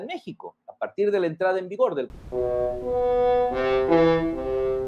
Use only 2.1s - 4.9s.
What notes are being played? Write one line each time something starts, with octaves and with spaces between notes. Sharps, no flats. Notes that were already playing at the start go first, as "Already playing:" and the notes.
B2
B3
C3
E3
C3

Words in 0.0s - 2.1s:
en México. A partir de la entrada en vigor del